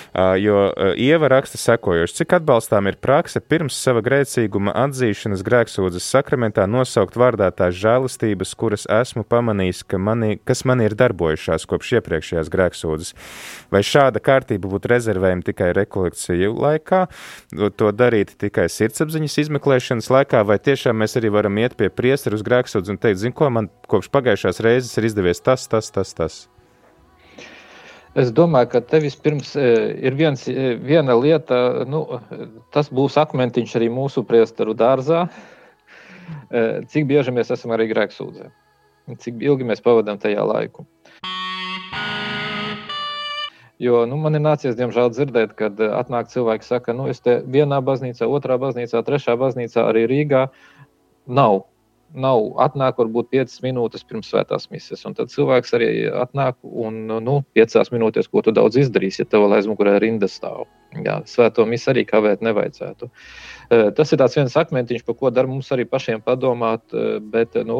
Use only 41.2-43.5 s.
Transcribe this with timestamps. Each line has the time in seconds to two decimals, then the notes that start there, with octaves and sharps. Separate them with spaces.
41.24 F#3
41.93 D#2 G#3
42.89 D5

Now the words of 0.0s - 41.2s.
jo Ieva raksta sekojoši, cik atbalstām ir prakse pirms sava grēcīguma atzīšanas grēksūdzes sakramentā nosaukt vārdā tās žēlastības, kuras esmu pamanījis, ka mani, kas man ir darbojušās kopš iepriekšējās grēksūdzes. Vai šāda kārtība būtu rezervējama tikai rekolekciju laikā, to darīt tikai sirdsapziņas izmeklēšanas laikā, vai tiešām mēs arī varam iet pie priesteru uz grēksūdzi un teikt, zinu, ko man kopš pagājušās reizes ir izdevies tas, tas, tas, tas. Es domāju, ka te vispirms e, ir viens, e, viena lieta, nu, tas būs akmentiņš arī mūsu priesteru dārzā. E, cik bieži mēs esam arī grēksūdzē? Cik ilgi mēs pavadām tajā laiku?